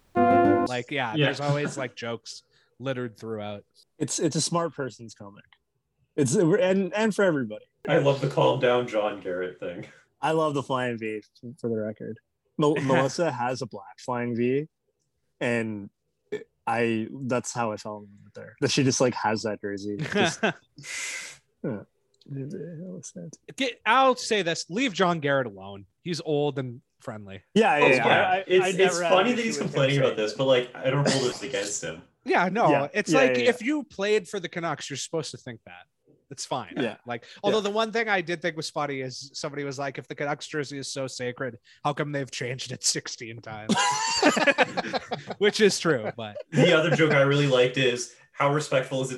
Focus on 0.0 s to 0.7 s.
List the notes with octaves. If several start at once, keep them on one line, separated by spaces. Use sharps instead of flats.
B3 F4
C4
D4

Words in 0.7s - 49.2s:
Like yeah, Yeah. there's always like jokes littered throughout. It's it's a smart person's comic. It's and and for everybody. I love the calm down John Garrett thing. I love the flying V for the record. Mel- Melissa has a black flying V, and I that's how I fell in love with her. That she just like has that jersey. Just, yeah. Get, I'll say this: leave John Garrett alone. He's old and friendly. Yeah, yeah. Yeah. yeah. I- I- it's I it's funny that he's issue with him complaining about this, but like I don't hold this against him. Yeah, no, Yeah, it's yeah, like yeah, yeah. if you played for the Canucks, you're supposed to think that. It's fine. Yeah. Like, although the one thing I did think was funny is somebody was like, if the Canucks jersey is so sacred, how come they've changed it 16 times? Which is true, but The other joke I really liked is how respectful is it